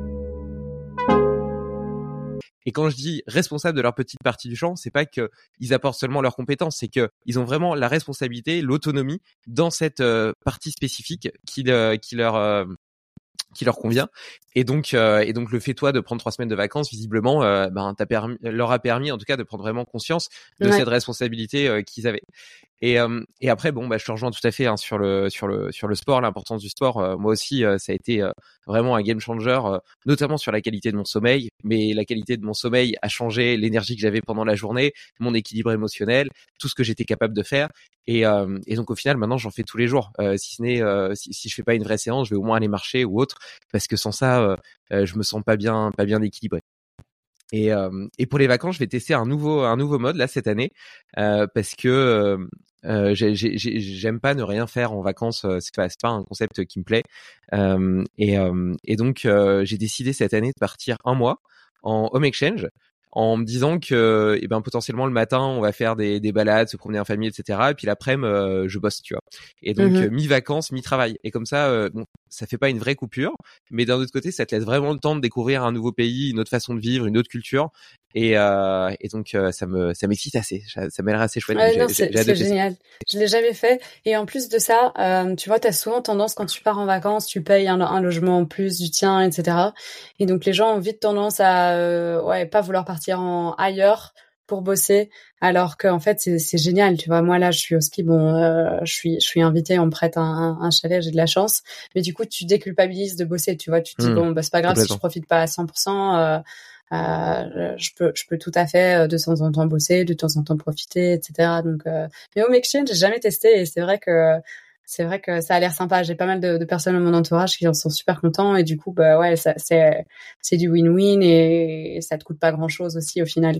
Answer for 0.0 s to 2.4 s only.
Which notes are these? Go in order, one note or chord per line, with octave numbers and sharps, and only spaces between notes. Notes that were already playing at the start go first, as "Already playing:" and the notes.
Already playing: D2 D3 G#3 B4
B4
D2 D3 G#3 B3 G#4 C5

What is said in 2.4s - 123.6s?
Et quand je dis responsable de leur petite partie du champ, c'est pas que ils apportent seulement leurs compétences, c'est que ils ont vraiment la responsabilité, l'autonomie dans cette partie spécifique qui, qui leur euh, qui leur convient. Et donc euh, et donc le fait toi de prendre trois semaines de vacances visiblement euh, ben t'as permis leur a permis en tout cas de prendre vraiment conscience de cette responsabilité qu'ils avaient et, euh, et après, bon, bah, je te rejoins tout à fait hein, sur le sur le sur le sport, l'importance du sport. Euh, moi aussi, euh, ça a été vraiment un game changer, notamment sur la qualité de mon sommeil. Mais la qualité de mon sommeil a changé l'énergie que j'avais pendant la journée, mon équilibre émotionnel, tout ce que j'étais capable de faire. Et, et donc au final, maintenant, j'en fais tous les jours. si ce n'est si, si je fais pas une vraie séance, je vais au moins aller marcher ou autre, parce que sans ça, je me sens pas bien pas bien équilibré. Et, et pour les vacances, je vais tester un nouveau un nouveau mode là cette année parce que euh, j'aime pas ne rien faire en vacances. Euh, c'est pas, pas un concept qui me plaît. Euh, et, euh, et, donc j'ai décidé cette année de partir un mois en home exchange en me disant que eh ben potentiellement le matin on va faire des, des balades, se promener en famille, etc. Et puis l'après-midi euh, je bosse, tu vois. Et donc mmh mi vacances, mi travail. Et comme ça, euh, bon, ça fait pas une vraie coupure, mais d'un autre côté, ça te laisse vraiment le temps de découvrir un nouveau pays, une autre façon de vivre, une autre culture. Et, euh, et donc euh, ça me ça m'excite assez, ça m'a l'air assez chouette. Ouais, c'est génial. Je l'ai jamais fait. Et en plus de ça, euh, tu vois, tu as souvent tendance quand tu pars en vacances, tu payes un, un, logement en plus du tien, etc. Et donc les gens ont vite tendance à euh, ouais pas vouloir partir en ailleurs pour bosser alors qu'en fait c'est génial tu vois moi là je suis au ski bon euh, je suis je suis invitée on me prête un, un chalet j'ai de la chance mais du coup tu déculpabilises de bosser tu vois tu te dis mmh. bon bah c'est pas grave si je profite pas à 100% euh, je peux, je peux tout à fait euh, de temps en temps bosser, de temps en temps profiter, etc. Donc, euh, mais Home Exchange, j'ai jamais testé et c'est vrai que c'est vrai que ça a l'air sympa. J'ai pas mal de, personnes dans mon entourage qui en sont super contents et du coup, bah ouais, c'est c'est du win-win et ça te coûte pas grand chose aussi au final.